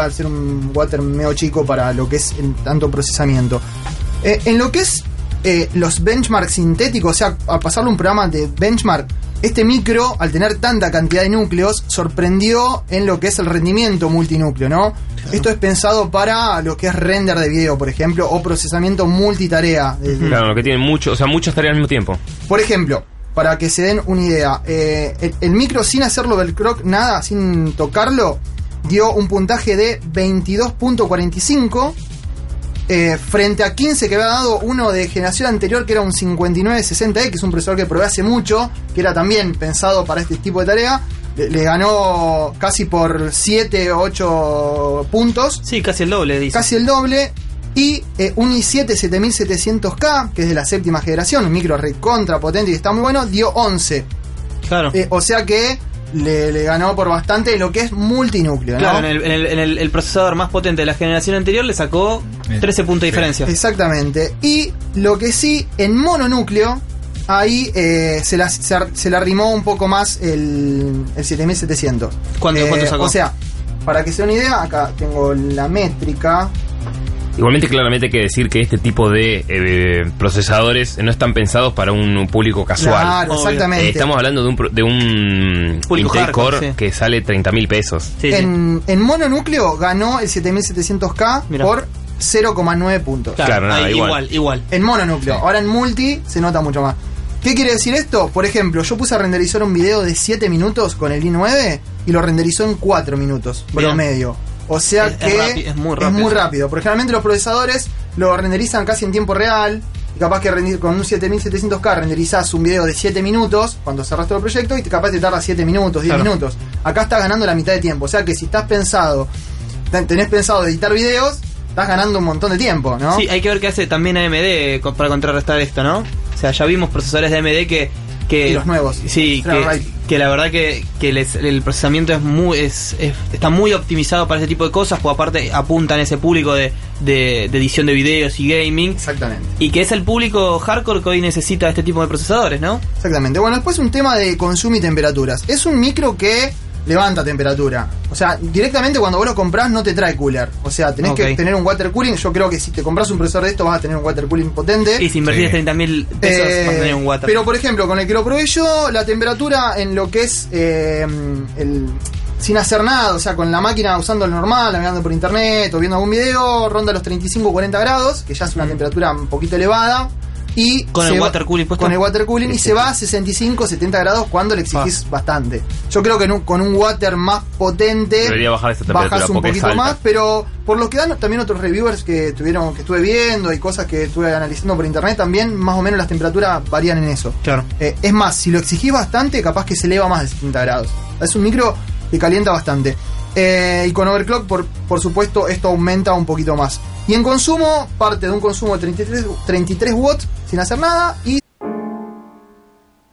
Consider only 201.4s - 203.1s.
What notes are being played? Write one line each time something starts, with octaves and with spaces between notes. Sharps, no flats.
G#3 A3 D4 F4 G#4